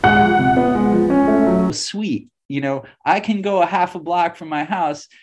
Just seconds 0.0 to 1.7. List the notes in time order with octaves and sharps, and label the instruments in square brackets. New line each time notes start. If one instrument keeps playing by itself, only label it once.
[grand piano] G#3 [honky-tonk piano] F#5
[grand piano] F3
C3
B3
G#3
F3
C#4
A3
F#3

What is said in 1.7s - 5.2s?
sweet. You know, I can go a half a block from my house